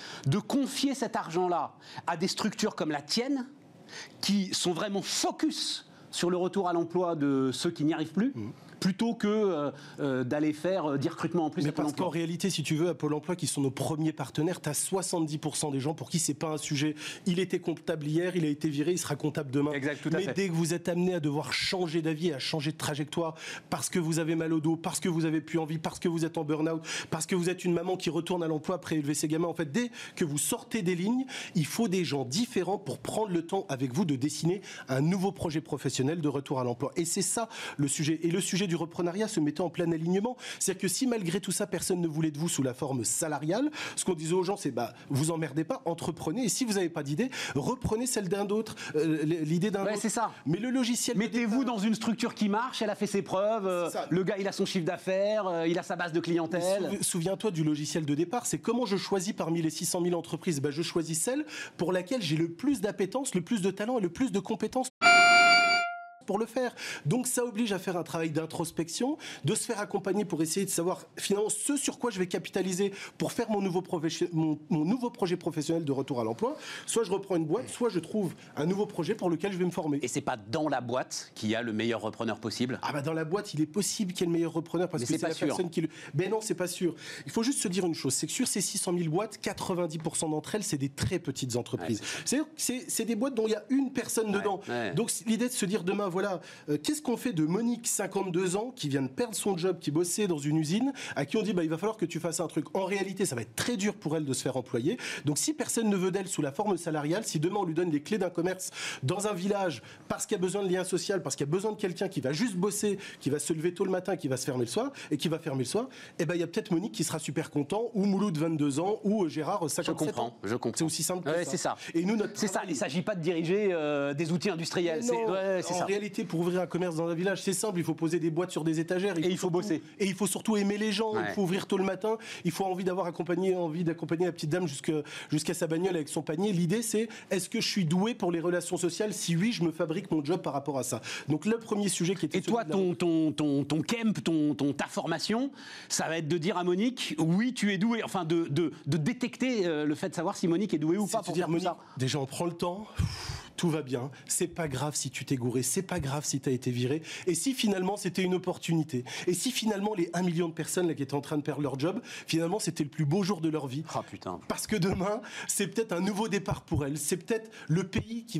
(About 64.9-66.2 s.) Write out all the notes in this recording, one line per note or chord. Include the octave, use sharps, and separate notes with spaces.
F5 D7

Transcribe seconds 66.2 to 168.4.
pour le faire. Donc ça oblige à faire un travail d'introspection, de se faire accompagner pour essayer de savoir finalement ce sur quoi je vais capitaliser pour faire mon nouveau, mon, nouveau projet professionnel de retour à l'emploi. Soit je reprends une boîte, soit je trouve un nouveau projet pour lequel je vais me former. Et c'est pas dans la boîte qu'il y a le meilleur repreneur possible? Ah bah dans la boîte, il est possible qu'il y ait le meilleur repreneur parce que c'est la personne qui le... Ben non, c'est pas sûr. Il faut juste se dire une chose, c'est que sur ces 600 000 boîtes, 90% d'entre elles, c'est des très petites entreprises. c'est des boîtes dont il y a une personne dedans. Donc l'idée de se dire demain, voilà, euh, qu'est-ce qu'on fait de Monique, 52 ans, qui vient de perdre son job, qui bossait dans une usine, à qui on dit bah, il va falloir que tu fasses un truc. En réalité, ça va être très dur pour elle de se faire employer. Donc si personne ne veut d'elle sous la forme salariale, si demain on lui donne les clés d'un commerce dans un village parce qu'il y a besoin de lien social, parce qu'il y a besoin de quelqu'un qui va juste bosser, qui va se lever tôt le matin, qui va se fermer le soir et qui va fermer le soir, eh ben il y a peut-être Monique qui sera super content ou Mouloud 22 ans ou euh, Gérard 57 je comprends, ans. Je comprends. C'est aussi simple que ça. C'est ça. Et nous C'est ça, il ne s'agit pas de diriger euh, des outils industriels. Ouais, en réalité, pour ouvrir un commerce dans un village, c'est simple, il faut poser des boîtes sur des étagères. et il faut bosser. Et il faut surtout aimer les gens, il faut ouvrir tôt le matin, il faut envie d'avoir accompagné, envie d'accompagner la petite dame jusqu'à sa bagnole avec son panier. L'idée, c'est est-ce que je suis doué pour les relations sociales Si oui, je me fabrique mon job par rapport à ça? Donc le premier sujet qui était... Et toi, ton, ton, ton, ton camp, ton, ton, ta formation, ça va être de dire à Monique, oui, tu es doué, enfin de, de, de détecter euh, le fait de savoir si Monique est douée ou pas pour dire, Monique, Déjà, on prend le temps tout va bien, c'est pas grave si tu t'es gouré, c'est pas grave si tu as été viré, et si finalement c'était une opportunité, et si finalement les 1 million de personnes là, qui étaient en train de perdre leur job, finalement c'était le plus beau jour de leur vie. Ah putain. Parce que demain, c'est peut-être un nouveau départ pour elles, c'est peut-être le pays qui